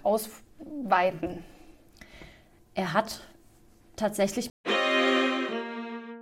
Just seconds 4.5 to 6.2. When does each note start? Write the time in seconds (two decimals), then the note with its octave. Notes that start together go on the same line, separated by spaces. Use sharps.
4.66 C4 F4 G4 C#5 D#5
5.51 A#3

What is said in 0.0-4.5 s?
ausweiten. Er hat tatsächlich